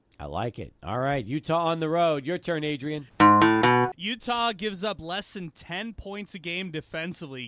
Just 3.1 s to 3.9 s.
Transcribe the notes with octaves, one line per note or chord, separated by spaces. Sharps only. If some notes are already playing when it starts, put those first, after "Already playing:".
G#2
A2
B2